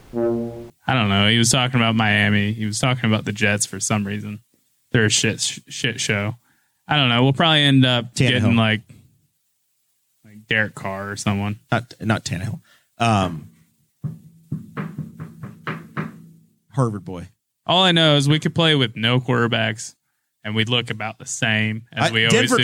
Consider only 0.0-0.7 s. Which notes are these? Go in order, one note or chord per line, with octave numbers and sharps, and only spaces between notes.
A#2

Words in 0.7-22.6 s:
I don't know. He was talking about Miami. He was talking about the Jets for some reason. They're a shit shit show. I don't know. We'll probably end up Tannehill. getting like like Derek Carr or someone. Not not Tannehill. Um, Harvard boy. All I know is we could play with no quarterbacks, and we'd look about the same as I- we always Denver do.